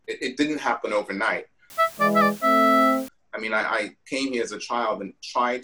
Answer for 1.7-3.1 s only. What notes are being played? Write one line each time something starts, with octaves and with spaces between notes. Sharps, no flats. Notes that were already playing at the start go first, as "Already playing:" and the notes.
E5
E3 G#3 D5
E5
D5
A3 C4 E5